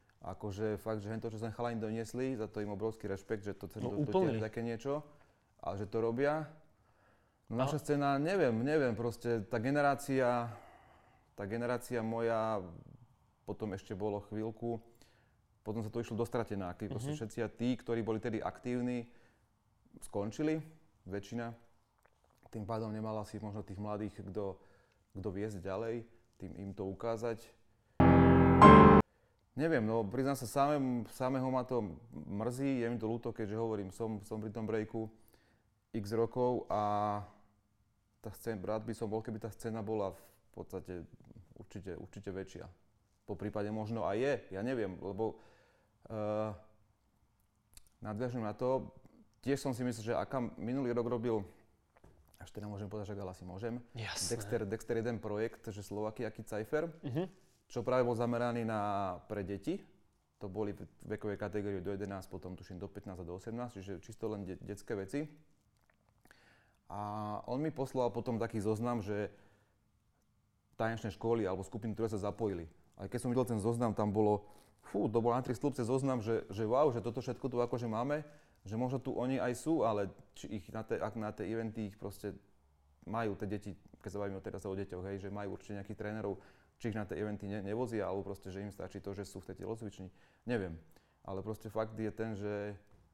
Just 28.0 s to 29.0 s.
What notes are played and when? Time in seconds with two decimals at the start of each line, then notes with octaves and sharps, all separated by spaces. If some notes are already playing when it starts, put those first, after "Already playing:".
Already playing: F1 F2 C3 E3
28.62 E1 D2 D3 G3 C6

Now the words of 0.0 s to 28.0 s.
Akože fakt, že to, čo sa chalani doniesli, za to im obrovský rešpekt, že to, no, to, to, také niečo ale že to robia. No, naša scéna, neviem, neviem, proste tá generácia, tá generácia moja, potom ešte bolo chvíľku, potom sa to išlo dostratená, keď uh-huh. všetci a tí, ktorí boli tedy aktívni, skončili, väčšina. Tým pádom nemala si možno tých mladých, kto, kto viesť ďalej, tým im to ukázať.